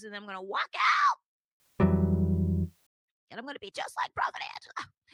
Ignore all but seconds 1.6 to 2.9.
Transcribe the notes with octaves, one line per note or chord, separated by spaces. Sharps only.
F2 E3 F#3 G3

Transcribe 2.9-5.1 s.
and i'm gonna be just like prophet angela.